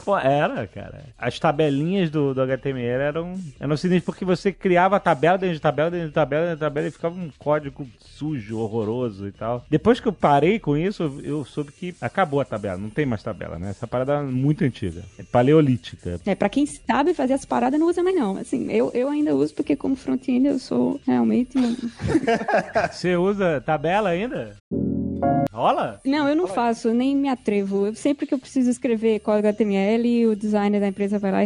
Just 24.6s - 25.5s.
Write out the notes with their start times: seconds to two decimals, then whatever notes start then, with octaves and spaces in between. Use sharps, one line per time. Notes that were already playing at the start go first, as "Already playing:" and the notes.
24.71 F2 C3 G3 A#3 C#4
25.22 C3 D#3 A#3 C#4 C#5 F5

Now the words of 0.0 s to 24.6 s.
Pô, era, cara. As tabelinhas do, do HTML eram, eram sinistras porque você criava tabela dentro de tabela, dentro de tabela, dentro de tabela e ficava um código sujo, horroroso e tal. Depois que eu parei com isso, eu, eu soube que acabou a tabela, não tem mais tabela, né? Essa parada é muito antiga. É paleolítica. É, pra quem sabe fazer as paradas, não usa mais não. Assim, eu, eu ainda uso porque como front-end eu sou realmente... Você usa tabela ainda?